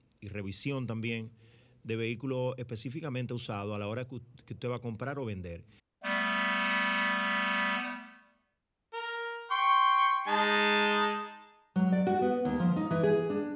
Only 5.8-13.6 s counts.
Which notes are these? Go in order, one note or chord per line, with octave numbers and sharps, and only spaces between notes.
G3 A3 B3
A#4
G5 C6 C#6
G#3 D#4 A5
F#3
D5
F#4
B3
D#2
F3
D#4
E3
G#4
D4